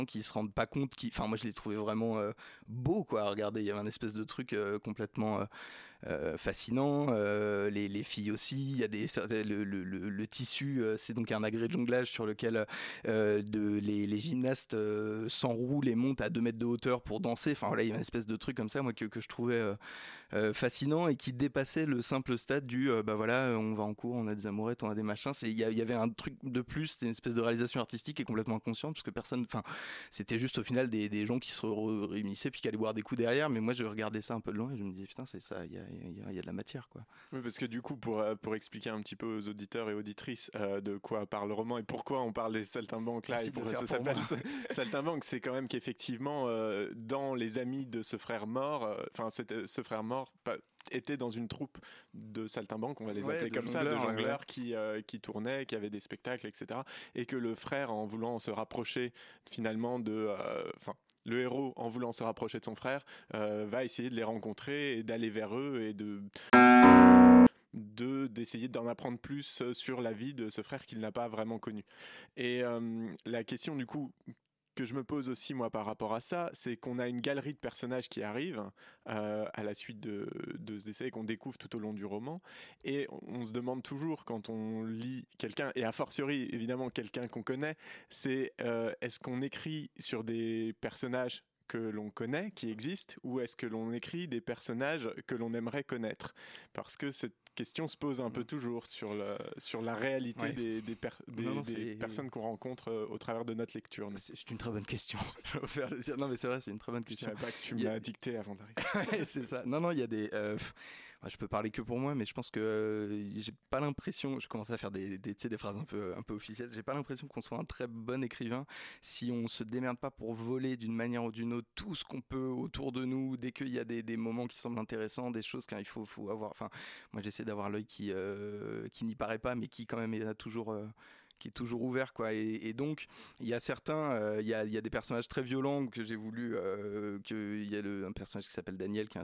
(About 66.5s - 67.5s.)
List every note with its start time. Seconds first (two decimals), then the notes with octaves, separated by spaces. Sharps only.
66.53 B2
66.83 F#2